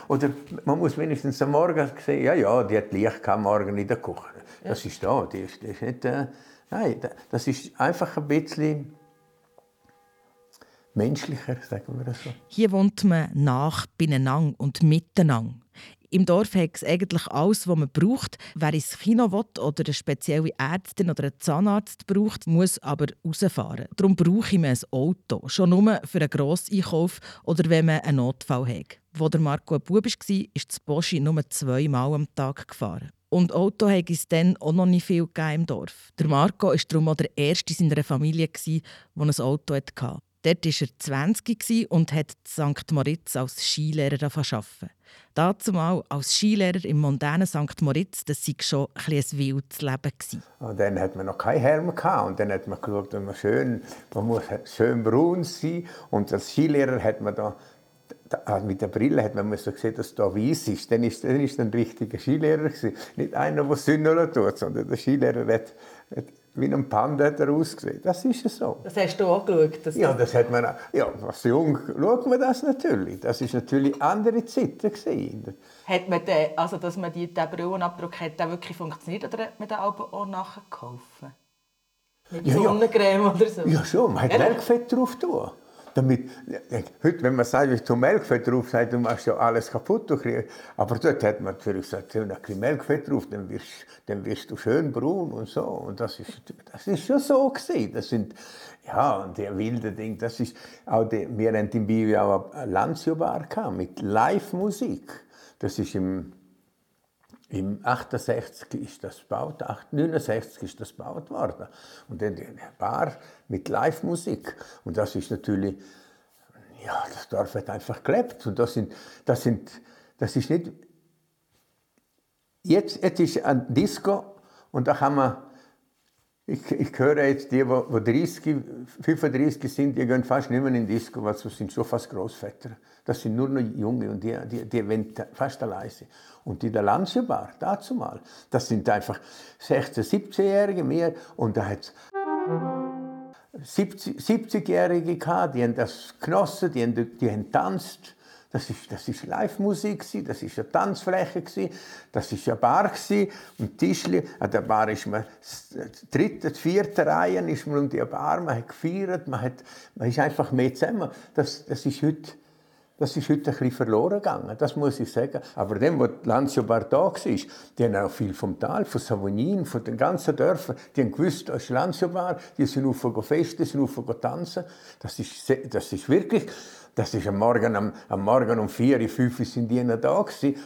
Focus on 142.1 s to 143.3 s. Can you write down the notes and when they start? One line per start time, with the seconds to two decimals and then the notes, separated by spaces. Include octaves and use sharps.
142.14 G4
142.25 D#4
142.37 F#4
142.48 E3
142.59 C4